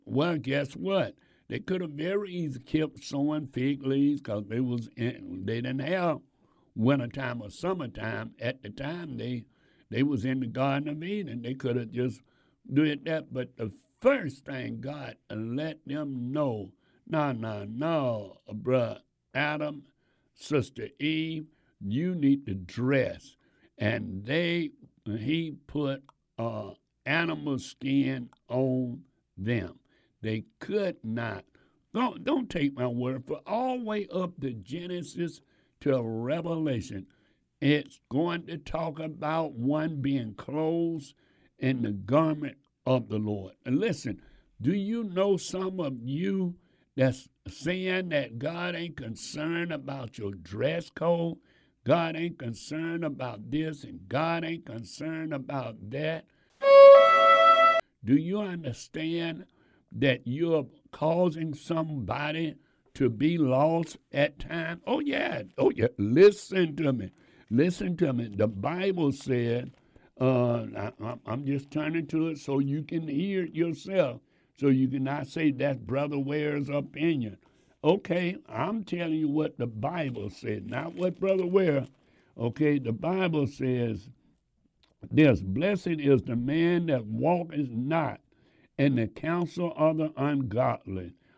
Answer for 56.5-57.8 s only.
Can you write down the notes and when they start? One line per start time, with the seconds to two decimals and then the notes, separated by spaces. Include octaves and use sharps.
56.64 C#5
56.99 E5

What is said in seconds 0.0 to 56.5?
Well, guess what? They could have very easily kept sewing fig leaves because they was they didn't have wintertime or summertime. At the time they they was in the Garden of Eden. They could have just did that. But the first thing God let them know, no, no, no, bruh, Adam, Sister Eve, you need to dress. And they he put uh, animal skin on them. They could not. Don't, don't take my word for all the way up to Genesis to Revelation. It's going to talk about one being clothed in the garment of the Lord. And listen, do you know some of you that's saying that God ain't concerned about your dress code? God ain't concerned about this and God ain't concerned about that.